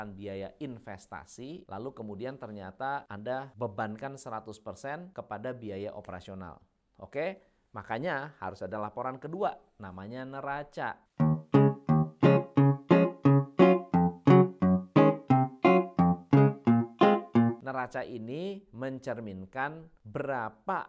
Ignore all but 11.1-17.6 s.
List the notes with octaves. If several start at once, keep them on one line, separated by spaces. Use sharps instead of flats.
D#2
C#3 G#3
D#2
C#3 F3 G#3 C#4
C#3
F3 G#3 C#4
C#3
F#3 C#4 F4
F2
C#3 F#3
F#2
D#3 G#3 C#4
C3
F#3 C#4 F4
F2
C#3 G#3
A#2
G#3 C4 F4
A#2